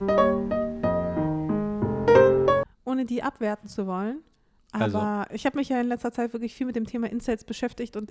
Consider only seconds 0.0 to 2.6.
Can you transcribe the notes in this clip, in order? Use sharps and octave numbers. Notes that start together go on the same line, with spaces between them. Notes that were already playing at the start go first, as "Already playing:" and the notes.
Already playing: G3
D#5
D#2 C#5
D#2 D#5
F2 D#5
D#3
G#3
F1
A#4
C3 C5
C#5